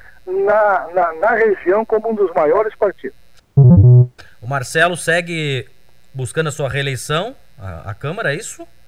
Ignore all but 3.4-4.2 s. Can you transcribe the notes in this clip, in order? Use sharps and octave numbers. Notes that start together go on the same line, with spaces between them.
C#3
B2
F3
G2
B2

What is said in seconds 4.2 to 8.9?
O Marcelo segue buscando a sua reeleição à, Câmara, é isso?